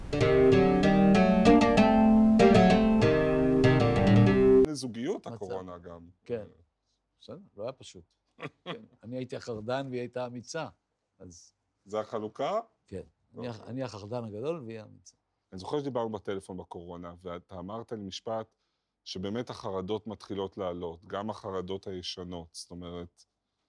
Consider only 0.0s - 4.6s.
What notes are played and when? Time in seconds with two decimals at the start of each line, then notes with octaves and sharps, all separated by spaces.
0.13 D3
0.21 C3 D#3
0.52 D3 F#3
0.83 D#3 G3
1.15 F#3 A3
1.45 A#3 D4
1.61 A#3 D4
1.77 A3 C4
2.39 G3 A#3
2.54 F#3 A3
2.70 A3 C4
3.02 C3 D#3
3.64 C3 D#3
3.80 A#2 D3
3.96 G2
4.07 A2
4.16 A#2
4.26 C3